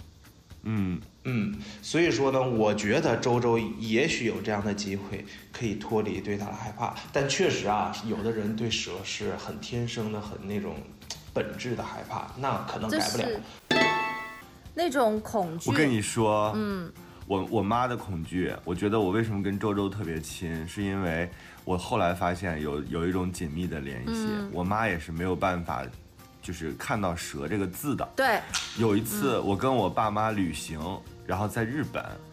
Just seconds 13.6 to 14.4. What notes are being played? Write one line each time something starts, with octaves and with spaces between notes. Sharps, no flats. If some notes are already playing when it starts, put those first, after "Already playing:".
A5
E5
C#6